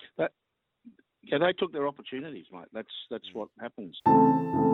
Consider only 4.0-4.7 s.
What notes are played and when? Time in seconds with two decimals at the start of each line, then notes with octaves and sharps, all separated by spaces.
4.06 C#3 E3 A3 C4 A5
4.53 C#3 E3 A3 C4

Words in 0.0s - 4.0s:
But, yeah, they took their opportunities, mate. That's that's what happens.